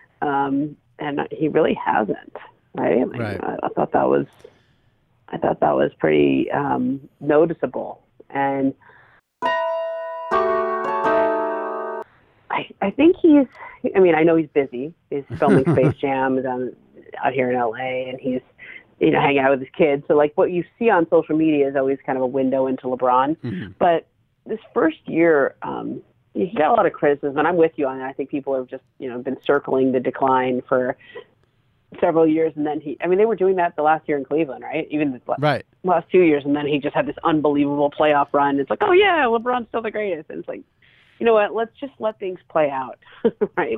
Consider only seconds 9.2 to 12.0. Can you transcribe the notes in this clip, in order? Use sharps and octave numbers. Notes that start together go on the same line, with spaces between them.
B4 E5 A#5
A3 F#4 G4 C#6
C#5 A5
A3 D#4 E6